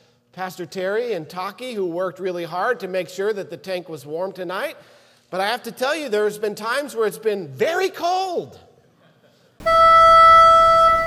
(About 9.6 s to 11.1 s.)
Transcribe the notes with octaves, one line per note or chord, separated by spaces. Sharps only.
E5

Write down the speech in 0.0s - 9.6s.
Pastor Terry and Taki, who worked really hard to make sure that the tank was warm tonight. But I have to tell you, there's been times where it's been very cold